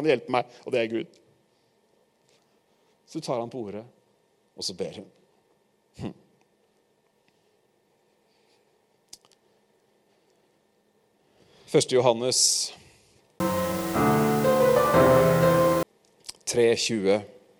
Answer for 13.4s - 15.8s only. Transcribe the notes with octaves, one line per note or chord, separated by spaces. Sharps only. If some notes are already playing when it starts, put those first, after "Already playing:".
Already playing: F#2 E3 C5
D2 D3
C5
B4
D5
E2 C3 E3 C5
C5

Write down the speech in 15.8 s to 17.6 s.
3,20.